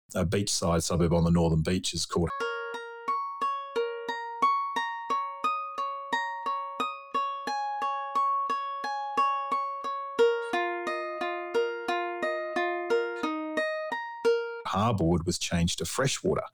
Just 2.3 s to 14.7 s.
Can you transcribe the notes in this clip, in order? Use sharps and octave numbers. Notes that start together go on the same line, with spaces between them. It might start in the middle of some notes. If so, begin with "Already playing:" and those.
Already playing: C#5
A#4
A#5
C#6
C#5
A#4
A#5
C#6
A#5
C#5
D#6
C#5
A#5
C#5
D#6
C#5
G#5
C#5
C#6
C#5
G#5
C#5
C#6
C#5
A#4
F4
D#5
F4
A#4
F4
D#5
F4
A#4
D#4
D#5
A#5
A#4